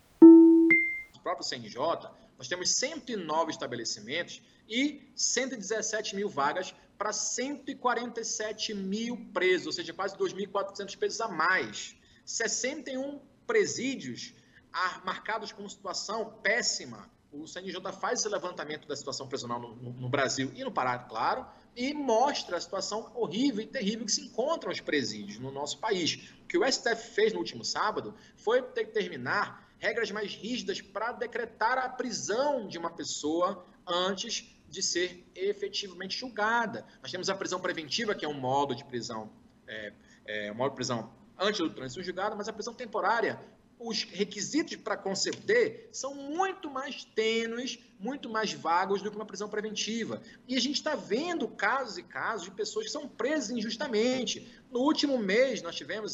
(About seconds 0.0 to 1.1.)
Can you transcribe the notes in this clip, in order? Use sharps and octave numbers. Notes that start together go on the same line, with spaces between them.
E4
C7